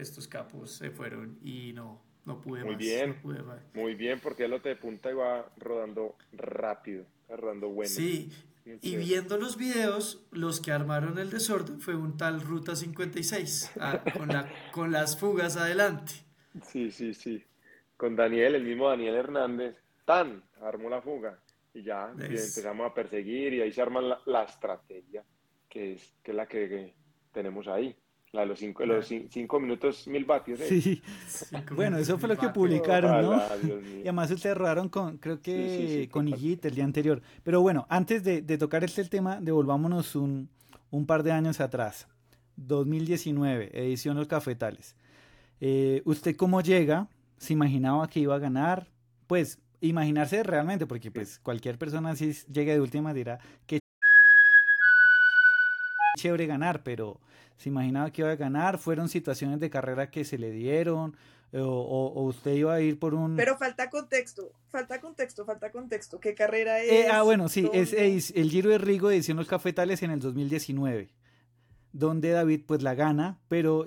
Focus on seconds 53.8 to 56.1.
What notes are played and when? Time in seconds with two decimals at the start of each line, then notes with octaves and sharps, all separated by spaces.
54.03 G#6
54.81 F#6
55.99 G#5